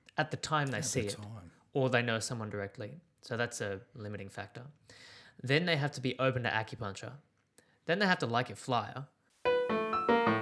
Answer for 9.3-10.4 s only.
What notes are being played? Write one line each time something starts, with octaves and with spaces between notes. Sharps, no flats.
B4
A3
E6
A#3
A2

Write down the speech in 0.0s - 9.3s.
at the time they At see the it time. Or they know someone directly. So that's a limiting factor. Then they have to be open to acupuncture. Then they have to like your flyer.